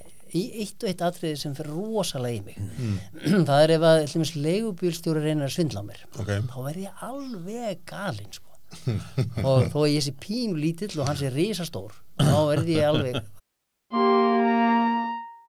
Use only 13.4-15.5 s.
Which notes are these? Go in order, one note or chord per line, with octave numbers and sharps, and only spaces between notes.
A#3 G4 C6
A#5